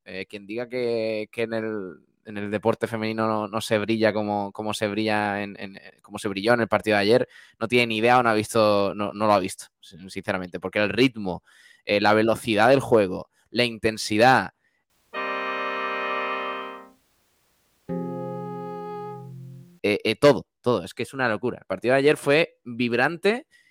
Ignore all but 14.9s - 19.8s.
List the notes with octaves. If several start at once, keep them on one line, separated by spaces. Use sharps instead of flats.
G3 A#3 C4 D5 D#5
C3 F3 G#4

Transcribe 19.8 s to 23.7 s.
todo, todo, es que es una locura. El partido de ayer fue vibrante